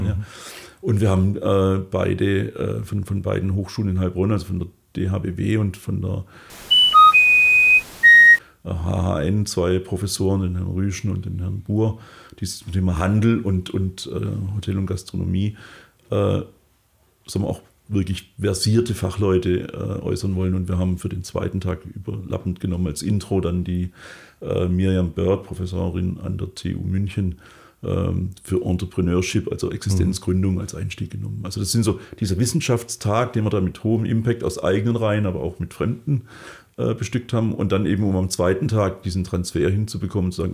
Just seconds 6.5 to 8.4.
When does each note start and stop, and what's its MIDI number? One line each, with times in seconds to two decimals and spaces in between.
6.71 6.92 102
6.94 7.12 87
7.13 7.77 99
8.03 8.33 94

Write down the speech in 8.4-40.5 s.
HHN, zwei Professoren, den Herrn Rüschen und den Herrn Buhr, die sich mit dem Handel und, und äh, Hotel und Gastronomie äh, sagen wir auch wirklich versierte Fachleute äh, äußern wollen. Und wir haben für den zweiten Tag überlappend genommen als Intro dann die äh, Miriam Bird, Professorin an der TU München, ähm, für Entrepreneurship, also Existenzgründung als Einstieg genommen. Also das sind so dieser Wissenschaftstag, den wir da mit hohem Impact aus eigenen Reihen, aber auch mit Fremden äh, bestückt haben und dann eben um am zweiten Tag diesen Transfer hinzubekommen, zu sagen,